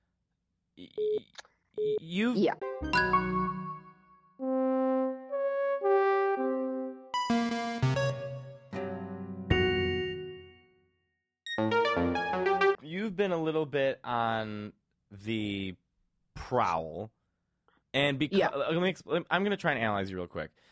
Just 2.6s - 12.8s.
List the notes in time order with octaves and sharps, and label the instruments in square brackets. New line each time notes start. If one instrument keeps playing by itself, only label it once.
[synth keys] G4 C5
C#2 D#4 G6
[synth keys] B1 D#3 F#3 [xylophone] B5 F#6 G#6
[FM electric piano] C#6
[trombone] C4
C#5
G4
C4
[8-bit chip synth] B5
A#3
A#3
C3
C#5
[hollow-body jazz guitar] G2 C3 F#3
[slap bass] F2 D#3 B3 [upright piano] F#4 [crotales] A#6 C#7 F7
[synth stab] A#6
A2
A#4
D5
F2
G#5
F#3
G4
G4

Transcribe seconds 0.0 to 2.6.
you've Yeah.